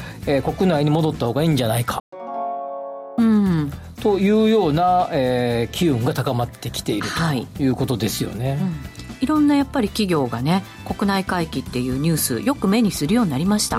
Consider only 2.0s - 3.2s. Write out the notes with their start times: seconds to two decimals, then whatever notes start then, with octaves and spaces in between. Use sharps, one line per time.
2.12 F#3
2.20 A#3
2.27 C#4
2.34 A3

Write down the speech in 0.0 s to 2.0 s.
えー、国内に戻った方がいいんじゃないか。